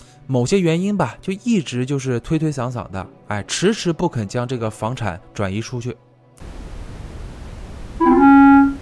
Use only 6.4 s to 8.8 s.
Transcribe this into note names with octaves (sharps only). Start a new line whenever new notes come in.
E4
C4
F4
C#4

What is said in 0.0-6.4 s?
某些原因吧，就一直就是推推搡搡的，哎，迟迟不肯将这个房产转移出去。